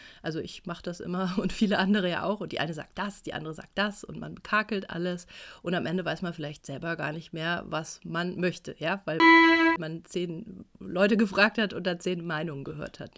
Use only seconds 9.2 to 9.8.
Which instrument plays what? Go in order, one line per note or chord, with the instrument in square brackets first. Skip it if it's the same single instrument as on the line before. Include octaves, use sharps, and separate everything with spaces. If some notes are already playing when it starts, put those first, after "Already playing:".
Already playing: [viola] E4